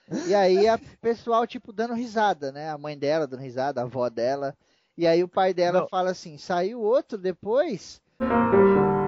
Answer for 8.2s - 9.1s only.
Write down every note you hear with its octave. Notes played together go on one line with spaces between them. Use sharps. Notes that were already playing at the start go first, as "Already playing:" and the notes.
Already playing: D#2 C4
A#3
G3
D3